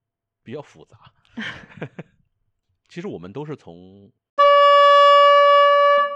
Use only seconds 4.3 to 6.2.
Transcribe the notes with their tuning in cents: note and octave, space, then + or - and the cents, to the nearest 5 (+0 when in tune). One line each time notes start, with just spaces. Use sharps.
D5 -45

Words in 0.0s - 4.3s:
比较复杂。其实我们都是从